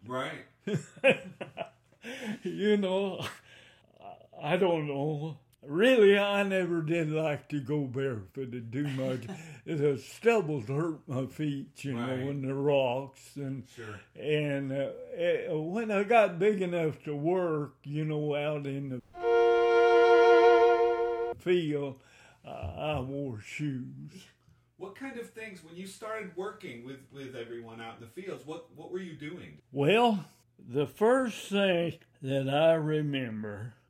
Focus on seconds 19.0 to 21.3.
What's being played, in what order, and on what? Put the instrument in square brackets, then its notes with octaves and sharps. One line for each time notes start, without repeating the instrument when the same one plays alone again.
[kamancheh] F4 A#4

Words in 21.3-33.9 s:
field, uh, I wore shoes. What kind of things when you started working with with everyone out in the fields? What what were you doing? Well, the first thing that I remember,